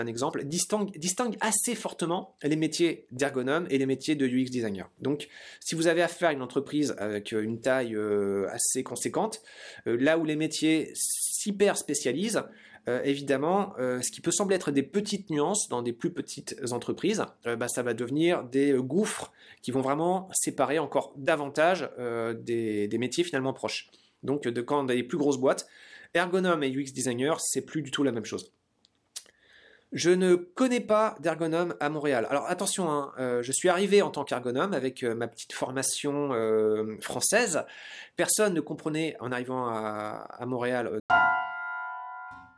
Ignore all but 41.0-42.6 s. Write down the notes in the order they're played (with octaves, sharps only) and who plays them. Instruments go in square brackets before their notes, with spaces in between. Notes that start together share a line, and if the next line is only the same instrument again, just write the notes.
[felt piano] F5 F#5 A5 B5 C6 F6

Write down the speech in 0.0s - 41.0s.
un exemple, distingue, assez fortement les métiers d'ergonome et les métiers de UX designer. Donc, si vous avez affaire à une entreprise avec une taille euh, assez conséquente, euh, là où les métiers s'hyper spécialisent, évidemment, ce qui peut sembler être des petites nuances dans des plus petites entreprises, bah, ça va devenir des gouffres qui vont vraiment séparer encore davantage des, des, métiers finalement proches. Donc, de quand dans les plus grosses boîtes, ergonome et UX designer, c'est plus du tout la même chose. Je ne connais pas d'ergonome à Montréal. Alors attention, hein, euh, je suis arrivé en tant qu'ergonome avec euh, ma petite formation euh, française. Personne ne comprenait, en arrivant à, Montréal,